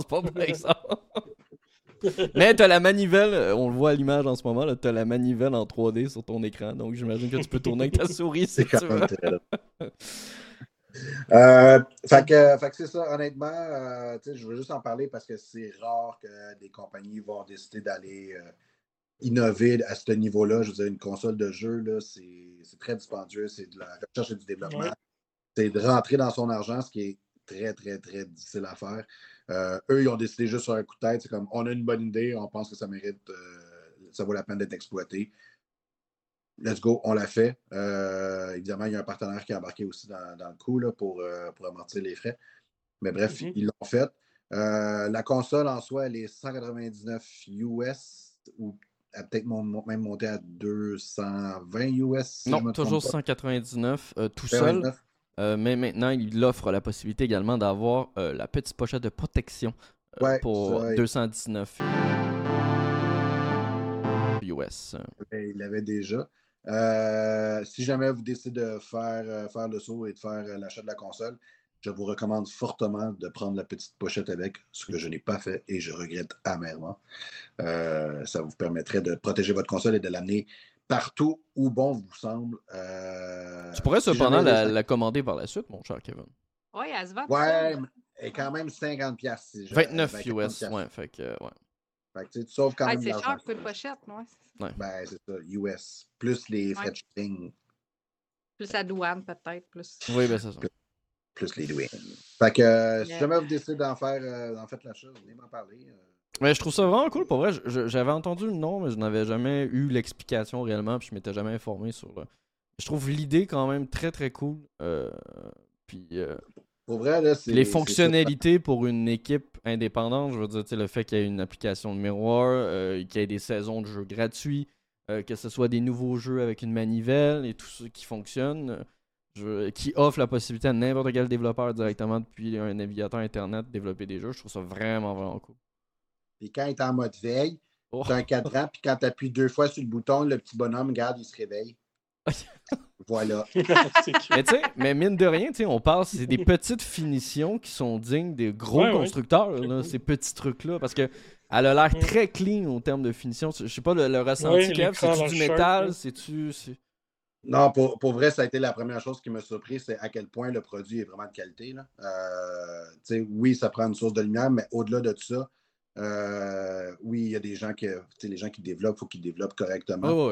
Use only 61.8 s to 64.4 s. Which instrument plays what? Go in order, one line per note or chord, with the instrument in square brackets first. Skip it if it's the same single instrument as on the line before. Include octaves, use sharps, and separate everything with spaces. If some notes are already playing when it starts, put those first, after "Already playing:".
Already playing: [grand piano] A2 F3 C4 A4 [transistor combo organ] D3 G3
[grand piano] A2 F3 C4 A4
[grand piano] A2 F3 C4 F4 A4 [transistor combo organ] D3
[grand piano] A2 F3 C4 F4 A4
A2 A3 C4 A4
[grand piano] A2 A3 C4 A4 [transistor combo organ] C3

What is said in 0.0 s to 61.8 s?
pas, par exemple. Mais tu as la manivelle, euh, on le voit à l'image en ce moment, tu as la manivelle en 3D sur ton écran, donc j'imagine que tu peux tourner avec ta souris si tu veux. euh, fait que, c'est ça, honnêtement, euh, je veux juste en parler parce que c'est rare que des compagnies vont décider d'aller euh, innover à ce niveau-là. Je veux dire, une console de jeu, c'est très dispendieux, c'est de la recherche et du développement. C'est de rentrer dans son argent, ce qui est très, très, très difficile à faire. Euh, eux, ils ont décidé juste sur un coup de tête. C'est comme on a une bonne idée, on pense que ça mérite, euh, ça vaut la peine d'être exploité. Let's go, on l'a fait. Euh, évidemment, il y a un partenaire qui a embarqué aussi dans, dans le coup là, pour, pour amortir les frais. Mais bref, Mhm. ils l'ont fait. la console en soi, elle est 199 US ou a peut-être même monté à 220 US. si Non, toujours pas. 199 euh, tout seul. 199. Euh, mais maintenant, il offre la possibilité également d'avoir euh, la petite pochette de protection Ouais, pour ça, 219